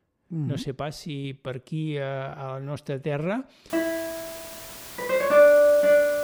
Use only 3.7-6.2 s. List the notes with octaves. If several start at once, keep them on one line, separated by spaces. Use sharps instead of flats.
E4 E5
B4
C5
C#5
D4 D5
D4 D5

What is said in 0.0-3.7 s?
Mhm. No sé pas si per aquí, eh, a la nostra terra,